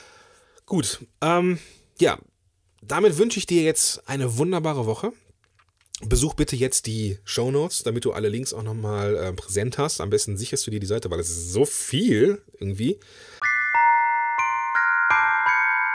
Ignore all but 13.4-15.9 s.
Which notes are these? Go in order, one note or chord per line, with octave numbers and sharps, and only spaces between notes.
D6 F#6 A6 B6 C7
A#5
C6 D7
F6 F#6 G#6 A#6
A5 B5 D6 G6 C7 D7
B5 G6 G#6 C#7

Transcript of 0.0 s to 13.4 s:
Gut, ähm, ja, damit wünsche ich dir jetzt eine wunderbare Woche. Besuch bitte jetzt die Show Notes, damit du alle Links auch nochmal äh, präsent hast. Am besten sicherst du dir die Seite, weil es ist so viel irgendwie.